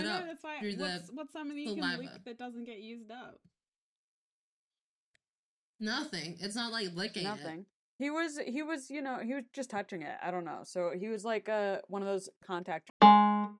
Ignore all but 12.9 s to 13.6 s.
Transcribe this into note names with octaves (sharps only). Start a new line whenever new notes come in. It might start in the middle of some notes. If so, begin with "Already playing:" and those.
G#3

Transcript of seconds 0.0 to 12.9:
know up that's why. through What's the what's something you can saliva. lick that doesn't get used up? nothing. It's not like licking it. Nothing. He was he was, you know, he was just touching it. I don't know. So he was like uh one of those contact